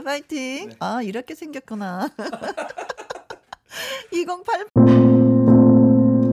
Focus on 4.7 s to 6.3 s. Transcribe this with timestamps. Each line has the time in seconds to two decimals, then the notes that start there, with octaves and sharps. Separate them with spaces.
4.76 A#2 A3 C4
5.47 A#2 A3 C4